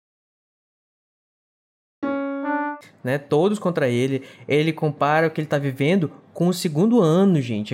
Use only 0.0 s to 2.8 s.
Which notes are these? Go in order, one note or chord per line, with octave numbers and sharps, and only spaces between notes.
C#4
D4